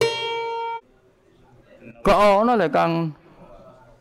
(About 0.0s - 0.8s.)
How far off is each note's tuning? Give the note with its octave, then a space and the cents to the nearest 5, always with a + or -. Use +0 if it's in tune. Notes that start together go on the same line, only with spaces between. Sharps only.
A#4 -20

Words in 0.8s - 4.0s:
Kok ono le Kang?